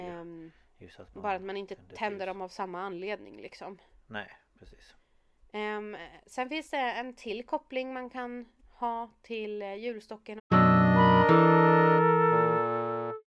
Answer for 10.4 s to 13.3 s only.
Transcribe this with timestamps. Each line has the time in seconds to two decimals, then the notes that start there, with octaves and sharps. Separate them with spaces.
10.52 F#2 B2 F#3 D4 D#5 E6
10.96 A#4 B5
11.29 E3 A4
12.31 A#2